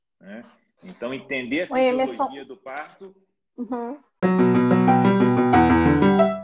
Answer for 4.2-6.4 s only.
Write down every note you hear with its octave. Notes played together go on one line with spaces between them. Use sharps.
F#3
B2
B2
F#3
B2 G5
G3
B2
B2
E2 F#5
E2
D3
G3
E5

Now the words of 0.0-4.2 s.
né? Então, entender a fisiologia do parto uhum.